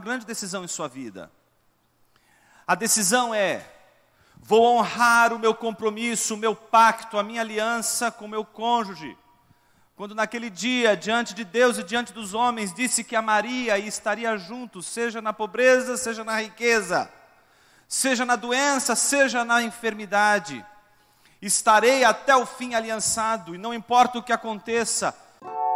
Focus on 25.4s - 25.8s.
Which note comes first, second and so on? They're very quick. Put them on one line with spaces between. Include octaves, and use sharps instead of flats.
C5 F#4 A4